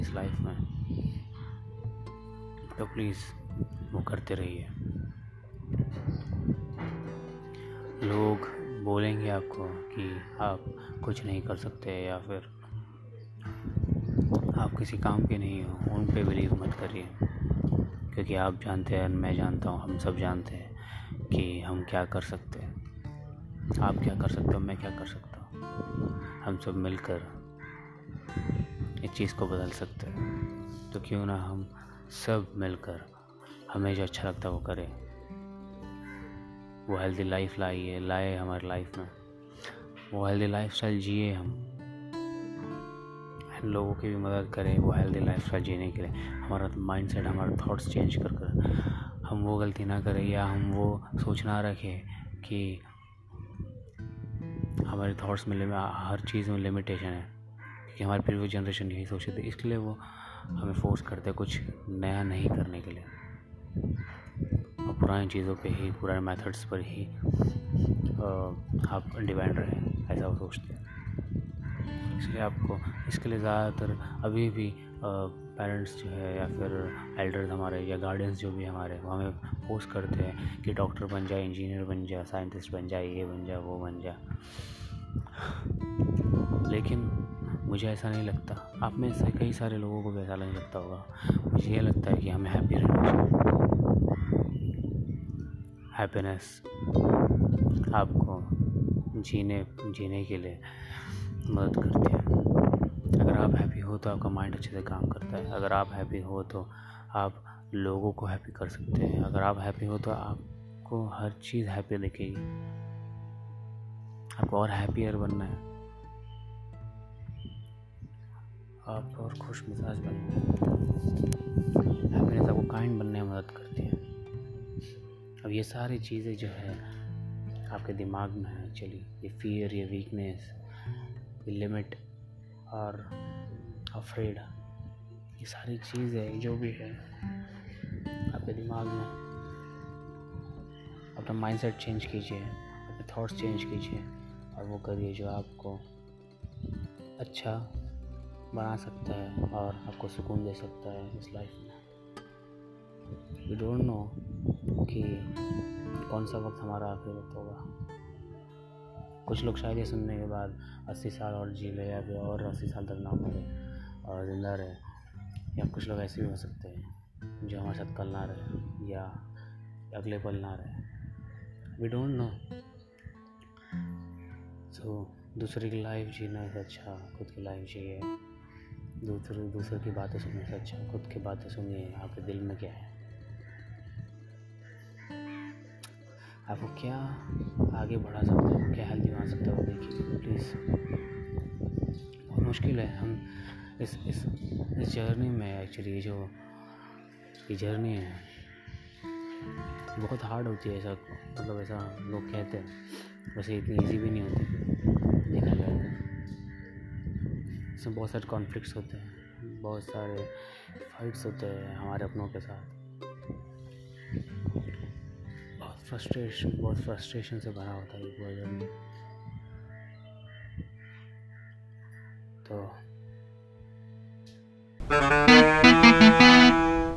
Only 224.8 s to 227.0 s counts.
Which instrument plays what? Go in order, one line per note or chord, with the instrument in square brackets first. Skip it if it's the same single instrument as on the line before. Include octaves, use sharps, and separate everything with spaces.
[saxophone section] D3
C#3
D3
[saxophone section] D#3 [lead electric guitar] B3
[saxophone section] E3 [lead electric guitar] B3
[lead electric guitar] A#3
A3
B3